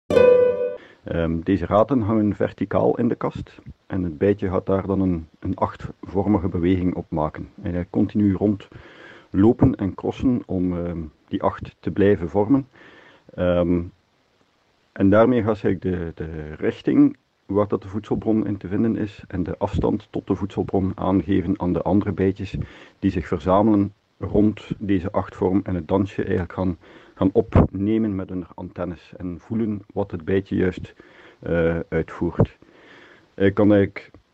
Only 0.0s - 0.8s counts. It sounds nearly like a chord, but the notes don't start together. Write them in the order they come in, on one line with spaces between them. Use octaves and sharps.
D5 C5 B4